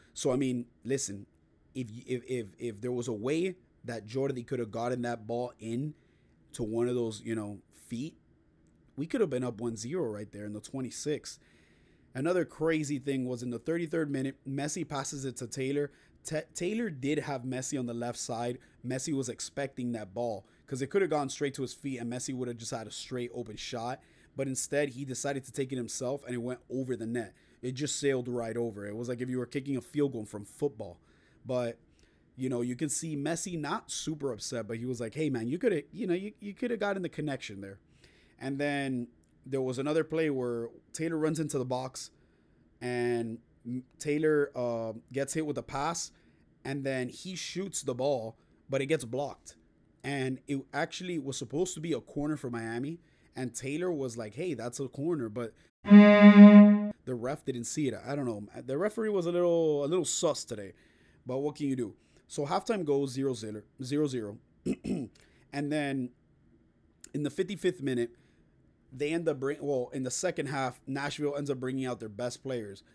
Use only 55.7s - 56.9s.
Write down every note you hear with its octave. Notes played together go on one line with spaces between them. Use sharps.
G#3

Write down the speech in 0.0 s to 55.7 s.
So I mean, listen, if if if if there was a way that Jordi could have gotten that ball in to one of those, you know, feet, we could have been up 1-0 right there in the 26th. Another crazy thing was in the 33rd minute, Messi passes it to Taylor. T- Taylor did have Messi on the left side. Messi was expecting that ball because it could have gone straight to his feet and Messi would have just had a straight open shot. But instead, he decided to take it himself and it went over the net. It just sailed right over. It was like if you were kicking a field goal from football. But you know, you can see Messi not super upset, but he was like, "Hey, man, you could have, you know, you, you could have gotten the connection there." And then there was another play where Taylor runs into the box, and Taylor uh, gets hit with a pass, and then he shoots the ball, but it gets blocked. And it actually was supposed to be a corner for Miami, and Taylor was like, "Hey, that's a corner," but